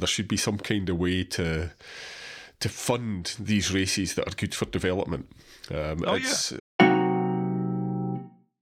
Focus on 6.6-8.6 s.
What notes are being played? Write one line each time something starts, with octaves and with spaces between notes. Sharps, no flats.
C3 F#3 A#3 D#4 F#4 F#5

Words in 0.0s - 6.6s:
There should be some kind of way to to fund these races that are good for development. Um, oh, it's, yeah.